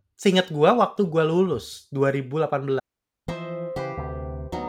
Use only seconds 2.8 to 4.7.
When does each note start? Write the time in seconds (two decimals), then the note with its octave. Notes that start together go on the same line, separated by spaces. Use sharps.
3.28 E3 F3 C5 D#5 E5
3.76 C#3 E3 G4 B4 C5
3.97 D2 C3
4.52 D2 F#3 B3 D#4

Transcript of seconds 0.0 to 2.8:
seingat gue waktu gue lulus 2018